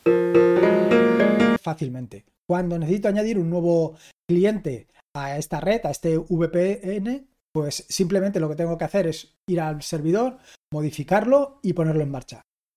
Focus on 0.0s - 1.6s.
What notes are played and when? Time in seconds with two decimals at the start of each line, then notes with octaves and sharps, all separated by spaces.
0.06 F3 A#4
0.34 F3 A#4
0.56 F#3
0.63 G#3 F4
0.91 A#3 A#4
1.19 G#3 D5
1.40 A#3